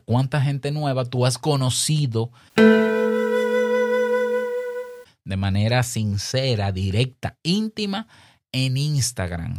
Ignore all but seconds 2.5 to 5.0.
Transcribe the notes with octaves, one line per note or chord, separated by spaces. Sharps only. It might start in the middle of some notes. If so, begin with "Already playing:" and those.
A3 B4